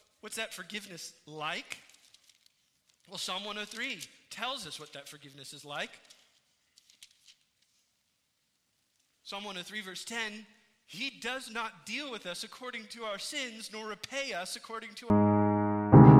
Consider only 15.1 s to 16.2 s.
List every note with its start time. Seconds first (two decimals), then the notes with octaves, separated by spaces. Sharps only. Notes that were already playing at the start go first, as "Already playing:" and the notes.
Already playing: G#2 G#3
15.92 D2 C3 D#3 G#3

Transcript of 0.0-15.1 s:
what's that forgiveness like? Well, Psalm 103 tells us what that forgiveness is like. Psalm 103, verse 10 He does not deal with us according to our sins, nor repay us according to